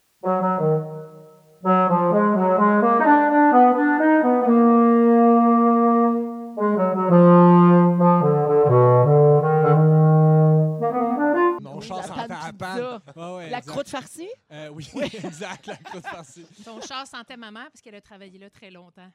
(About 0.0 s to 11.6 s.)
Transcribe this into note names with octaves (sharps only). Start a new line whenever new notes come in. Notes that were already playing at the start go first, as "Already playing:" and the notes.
F#3
F#3
D#3
F#3
F3
G#3
F#3
G#3
A#3
D#4
D4
D4
B3
B3
D4
D#4
B3
B3
A#3
G#3
F#3
F#3
F3
F3
D3
D3
D3
B2
D3
D#3
D3
D#3
A#3
B3
A#3
B3
D4
F4